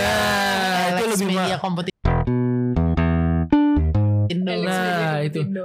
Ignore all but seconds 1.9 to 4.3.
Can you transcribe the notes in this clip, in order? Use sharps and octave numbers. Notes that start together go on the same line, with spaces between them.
E1
B2
E2
E2
D4
D#2
G#2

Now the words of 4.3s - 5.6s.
Nah, itu Komputindo.